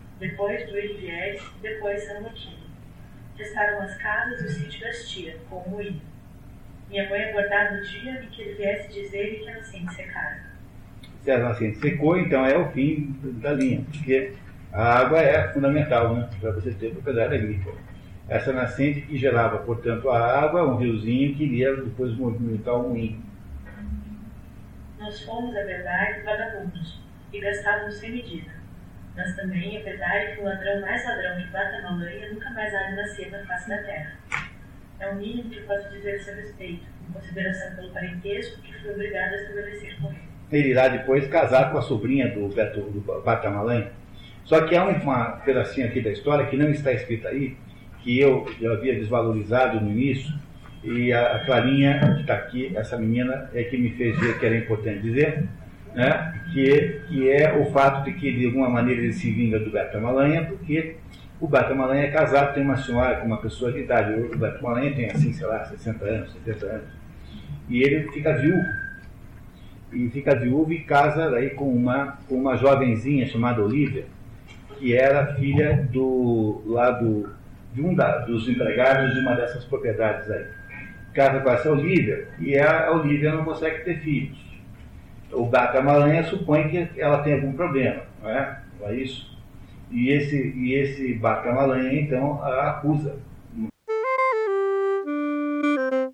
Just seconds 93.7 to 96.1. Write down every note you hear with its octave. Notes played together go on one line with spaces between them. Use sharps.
A4
C5
C5
A4
G4
D4
D4
C4
C4